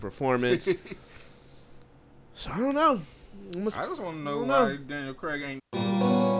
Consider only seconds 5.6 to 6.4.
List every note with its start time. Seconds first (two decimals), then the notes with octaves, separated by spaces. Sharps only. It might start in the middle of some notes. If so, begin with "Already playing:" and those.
5.73 A#2 G3 A#3
6.01 B3 C#4